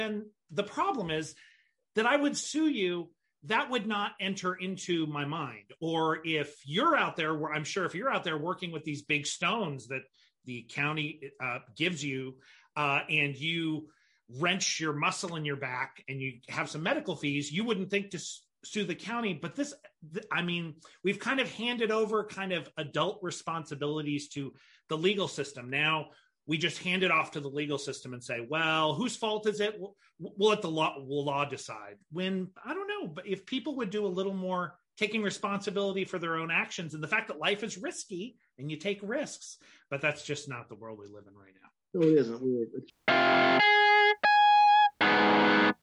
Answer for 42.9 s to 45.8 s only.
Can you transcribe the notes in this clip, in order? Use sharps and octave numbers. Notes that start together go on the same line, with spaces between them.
C3 F4
G#4
G#5
G#2 B3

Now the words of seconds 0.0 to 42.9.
then the problem is that I would sue you, that would not enter into my mind. Or if you're out there, where I'm sure if you're out there working with these big stones that the county uh, gives you uh, and you wrench your muscle in your back and you have some medical fees, you wouldn't think to sue the county but this i mean we've kind of handed over kind of adult responsibilities to the legal system now we just hand it off to the legal system and say well whose fault is it we'll, we'll let the law will law decide when i don't know but if people would do a little more taking responsibility for their own actions and the fact that life is risky and you take risks but that's just not the world we live in right now no it isn't it's